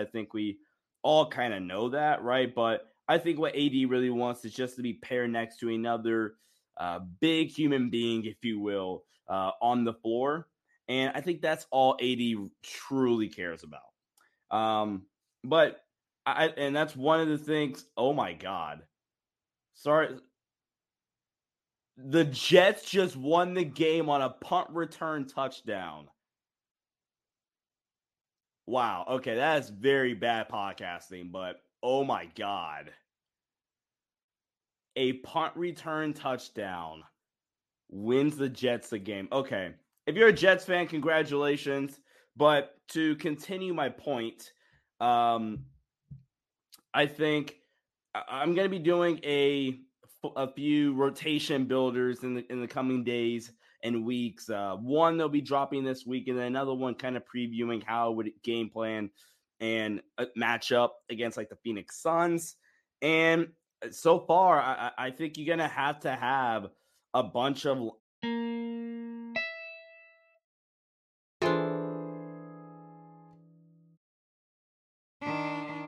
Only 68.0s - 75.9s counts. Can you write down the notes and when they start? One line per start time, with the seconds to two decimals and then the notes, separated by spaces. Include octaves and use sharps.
68.23 A#3
69.36 E5
71.42 E3 D4 F4 G#4 A4 C5
75.21 D#3 D4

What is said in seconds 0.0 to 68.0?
I think we all kind of know that, right? But I think what AD really wants is just to be paired next to another uh, big human being, if you will, uh, on the floor. And I think that's all AD truly cares about. Um, but I, and that's one of the things. Oh my God. Sorry. The Jets just won the game on a punt return touchdown. Wow. Okay, that's very bad podcasting, but oh my god. A punt return touchdown wins the Jets the game. Okay. If you're a Jets fan, congratulations. But to continue my point, um, I think I'm going to be doing a a few rotation builders in the in the coming days and weeks. Uh, one they'll be dropping this week, and then another one kind of previewing how would game plan and match up against like the Phoenix Suns. And so far, I, I think you're gonna have to have a bunch of,